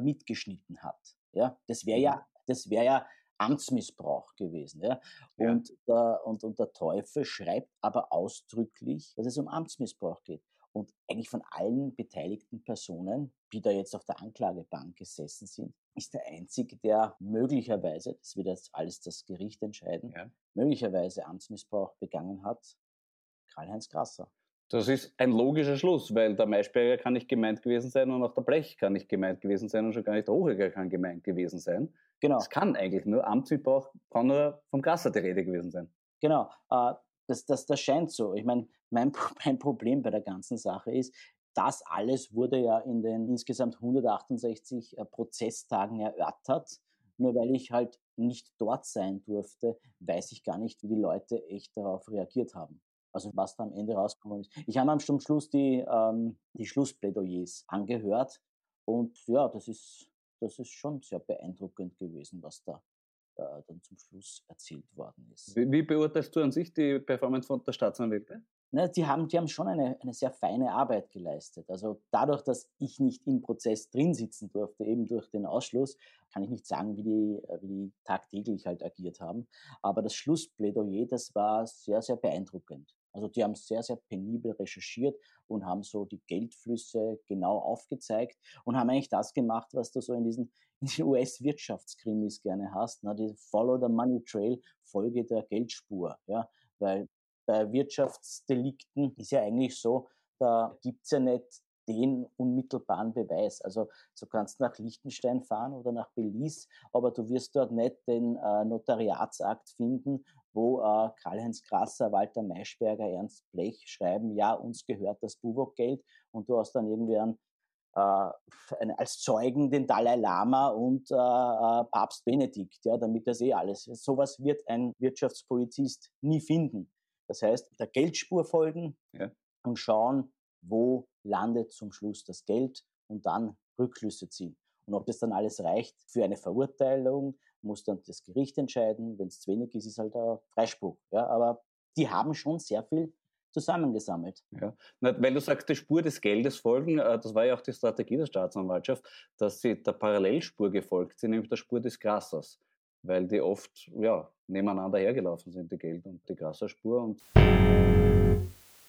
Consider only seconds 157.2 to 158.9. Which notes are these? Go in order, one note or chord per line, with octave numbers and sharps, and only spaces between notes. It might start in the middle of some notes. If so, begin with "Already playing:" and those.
F#1 F2 G#2